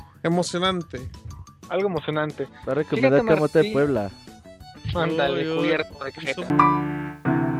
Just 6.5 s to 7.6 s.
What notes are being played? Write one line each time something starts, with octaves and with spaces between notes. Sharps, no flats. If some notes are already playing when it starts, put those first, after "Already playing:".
Already playing: D2 D3 F3
B5 D6
D2 C3 E3